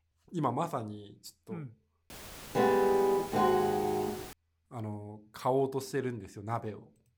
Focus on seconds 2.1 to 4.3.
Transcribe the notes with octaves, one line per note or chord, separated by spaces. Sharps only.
E3 G3 G#3 B3
D#2 G#2 G#3 F#4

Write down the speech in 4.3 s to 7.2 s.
あの、買おうとしてるんですよ、鍋を。